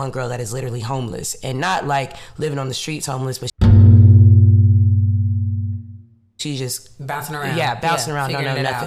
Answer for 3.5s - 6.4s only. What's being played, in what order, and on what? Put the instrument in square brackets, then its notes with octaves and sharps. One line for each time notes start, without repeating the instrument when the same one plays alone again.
[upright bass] G2 A#2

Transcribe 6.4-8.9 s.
she's just Bouncing around. Yeah, bouncing around, don't know it out.